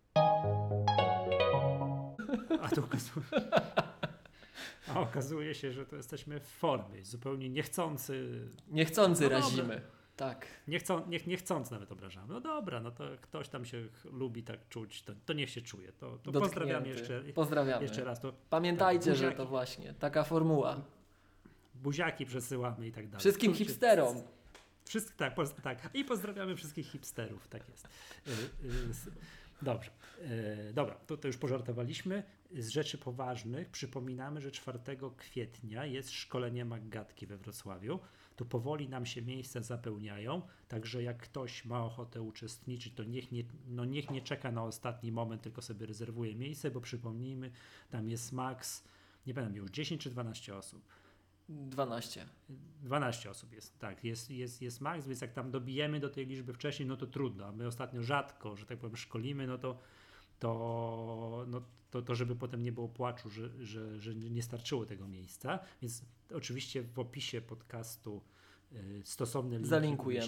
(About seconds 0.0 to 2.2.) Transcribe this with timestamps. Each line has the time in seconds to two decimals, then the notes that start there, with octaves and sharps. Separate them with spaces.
0.16 D#3 D#5 G#5
0.44 G#2
0.71 G#2
0.88 G#5
0.98 F#2 C#5 F#5
1.26 F#2
1.32 C#5
1.40 B4 D#5
1.53 C#3
1.81 C#3